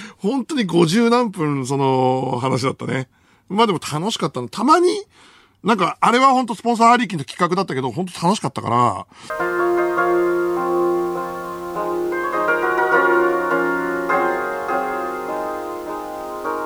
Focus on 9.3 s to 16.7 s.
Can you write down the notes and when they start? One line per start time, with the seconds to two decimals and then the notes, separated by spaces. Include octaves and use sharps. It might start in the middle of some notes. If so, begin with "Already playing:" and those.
Already playing: A#4 C5 D#5
9.39 F3 A#3 F4
9.59 C#5 F5
9.77 C5 D#5
9.97 F3 A#3 F4 C#5 F5
10.56 F3 C4 F4
11.15 F3 C4 F4
11.74 F3 G#3 D#4
12.12 C5
12.23 C#5
12.32 F3 G#3 D#4 C5 D#5
12.48 A#4 C#5
12.62 F#4 A#4
12.77 F#4 A#4
12.91 F3 A#3 C#4 F4 F#4 A#4
13.50 F3 A#3 C#4 F4
14.09 F#3 C4 F4 G#4 C5
14.68 F#3 C4 F4 G#4 C5
15.28 G#3 D#4
15.87 G#3 D#4
16.44 G#3 D#4 A#4 C#5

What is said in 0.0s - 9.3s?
本当に50何分その話だったね。まあでも楽しかったの。たまに、なんか、あれは本当スポンサーありきの企画だったけど、本当楽しかったから、